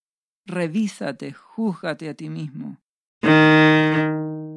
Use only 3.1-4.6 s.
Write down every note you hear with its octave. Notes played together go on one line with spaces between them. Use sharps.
D#3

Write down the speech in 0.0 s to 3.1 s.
Revísate, júzgate a ti mismo